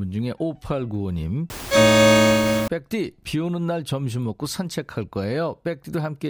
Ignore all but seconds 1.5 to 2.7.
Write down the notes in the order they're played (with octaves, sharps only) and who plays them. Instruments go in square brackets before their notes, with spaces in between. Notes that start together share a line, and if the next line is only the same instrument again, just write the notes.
[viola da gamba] A2 D#4 C#5